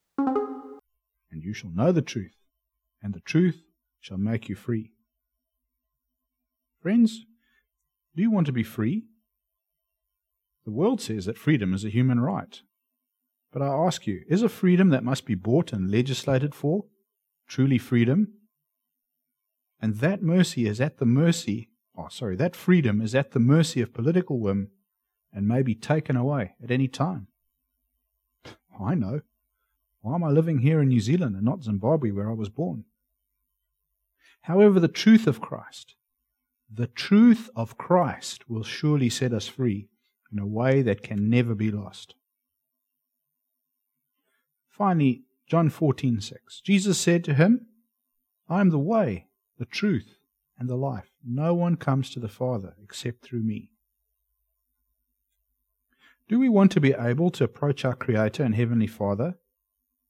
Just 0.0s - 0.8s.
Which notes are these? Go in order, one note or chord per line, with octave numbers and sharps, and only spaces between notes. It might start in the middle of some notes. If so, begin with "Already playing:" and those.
C#4
C4
G#4